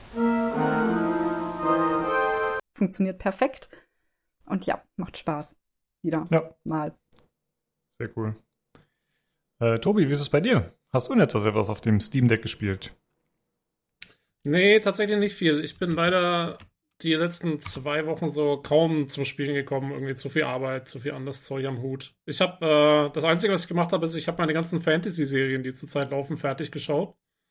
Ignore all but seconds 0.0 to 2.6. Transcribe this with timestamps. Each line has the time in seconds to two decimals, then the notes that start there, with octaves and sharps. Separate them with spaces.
0.14 A#3 A#4 E5
0.52 D#3 A3 A#3 C4 A#4 F#5
0.86 F3 D#4 E4
1.61 D#3 E3 C5 D#5 A#5
2.01 A4 C5 D#5 G5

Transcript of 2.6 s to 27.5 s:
Funktioniert perfekt. Und ja, macht Spaß. Wieder ja. mal. Sehr cool. Äh, Tobi, wie ist es bei dir? Hast du in letzter Zeit was auf dem Steam Deck gespielt? Nee, tatsächlich nicht viel. Ich bin leider die letzten zwei Wochen so kaum zum Spielen gekommen. Irgendwie zu viel Arbeit, zu viel anderes Zeug am Hut. Ich habe äh, das Einzige, was ich gemacht habe, ist, ich habe meine ganzen Fantasy-Serien, die zurzeit laufen, fertig geschaut.